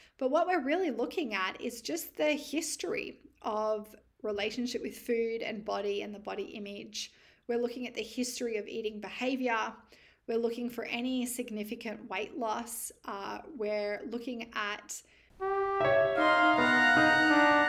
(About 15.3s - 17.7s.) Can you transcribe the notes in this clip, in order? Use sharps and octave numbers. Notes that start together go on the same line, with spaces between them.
G4
C#5 E5
D#4 F5 C6
B3 F#5 A#5
D#4
D4